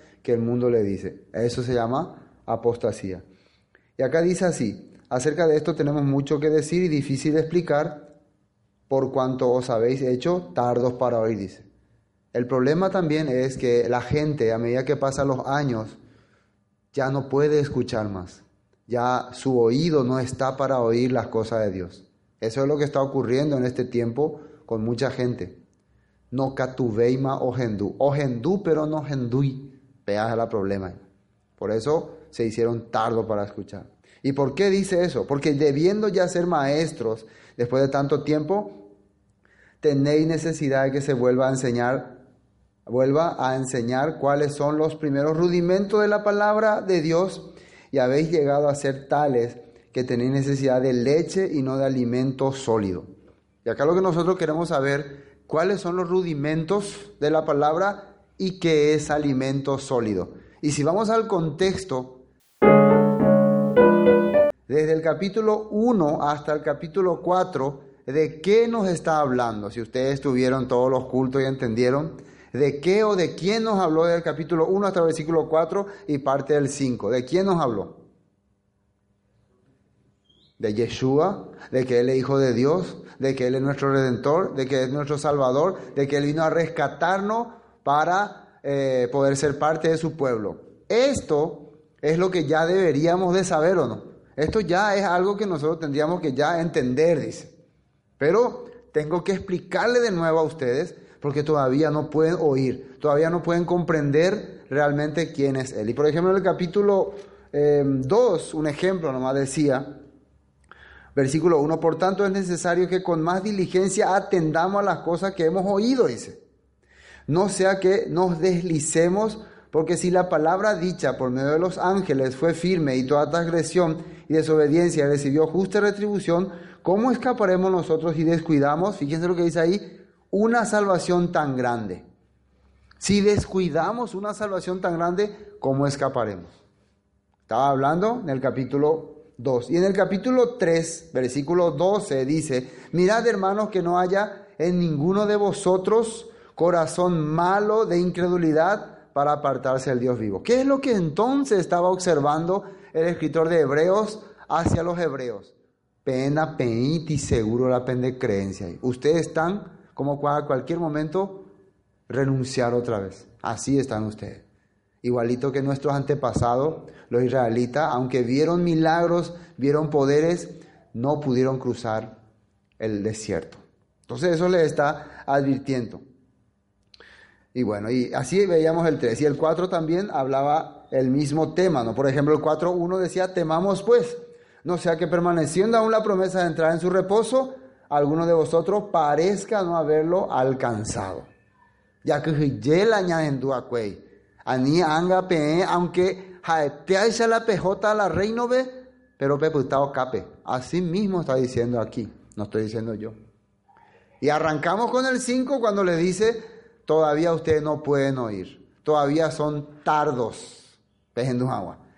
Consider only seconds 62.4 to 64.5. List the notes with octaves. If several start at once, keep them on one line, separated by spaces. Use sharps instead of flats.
D3 G#3 C#4 G#4
A4
D3 G#3 C#4
F3 G#3 D4 B4
B4
D4 D5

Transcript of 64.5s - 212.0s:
desde el capítulo 1 hasta el capítulo 4, ¿de qué nos está hablando? Si ustedes tuvieron todos los cultos y entendieron, ¿de qué o de quién nos habló del capítulo 1 hasta el versículo 4 y parte del 5? ¿De quién nos habló? De Yeshua, de que Él es Hijo de Dios, de que Él es nuestro Redentor, de que es nuestro Salvador, de que Él vino a rescatarnos para eh, poder ser parte de su pueblo. Esto es lo que ya deberíamos de saber o no. Esto ya es algo que nosotros tendríamos que ya entender, dice. Pero tengo que explicarle de nuevo a ustedes porque todavía no pueden oír, todavía no pueden comprender realmente quién es Él. Y por ejemplo en el capítulo 2, eh, un ejemplo nomás decía, Versículo 1, por tanto es necesario que con más diligencia atendamos a las cosas que hemos oído, dice. No sea que nos deslicemos, porque si la palabra dicha por medio de los ángeles fue firme y toda transgresión y desobediencia recibió justa retribución, ¿cómo escaparemos nosotros si descuidamos, fíjense lo que dice ahí, una salvación tan grande? Si descuidamos una salvación tan grande, ¿cómo escaparemos? Estaba hablando en el capítulo 2. Y en el capítulo 3, versículo 12 dice, mirad hermanos que no haya en ninguno de vosotros corazón malo de incredulidad para apartarse del Dios vivo. ¿Qué es lo que entonces estaba observando el escritor de Hebreos hacia los hebreos? Pena, peniti, seguro la pende creencia. Ustedes están como a cualquier momento renunciar otra vez. Así están ustedes igualito que nuestros antepasados, los israelitas, aunque vieron milagros, vieron poderes, no pudieron cruzar el desierto. Entonces eso les está advirtiendo. Y bueno, y así veíamos el 3. Y el 4 también hablaba el mismo tema, ¿no? Por ejemplo, el 4.1 decía, temamos pues, no sea que permaneciendo aún la promesa de entrar en su reposo, alguno de vosotros parezca no haberlo alcanzado. Ya que la en Ani anga pe, aunque jaetea la pejota la reino ve, pero peputao cape. Así mismo está diciendo aquí, no estoy diciendo yo. Y arrancamos con el 5 cuando le dice, todavía ustedes no pueden oír, todavía son tardos. agua.